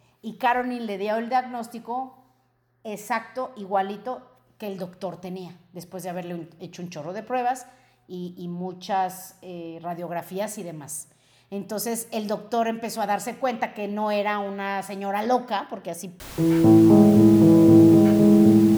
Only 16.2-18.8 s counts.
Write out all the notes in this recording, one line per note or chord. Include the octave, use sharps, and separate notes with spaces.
E3
A2
G#3
A2
E3
A2
G#3
G#3
A2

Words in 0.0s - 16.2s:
Y Caroline le dio el diagnóstico exacto, igualito que el doctor tenía, después de haberle hecho un chorro de pruebas y, muchas eh, radiografías y demás. Entonces el doctor empezó a darse cuenta que no era una señora loca, porque así